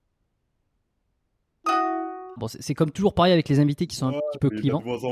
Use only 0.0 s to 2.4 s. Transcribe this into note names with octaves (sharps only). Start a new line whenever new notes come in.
E4 F#4 D#6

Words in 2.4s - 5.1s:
Bon, c'est c'est comme toujours pareil avec les invités qui sont un petit peu clivants.